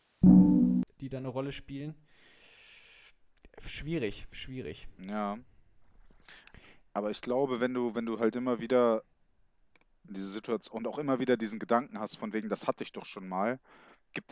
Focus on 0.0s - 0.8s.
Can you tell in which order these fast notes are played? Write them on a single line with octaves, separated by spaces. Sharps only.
F#3 D4 B3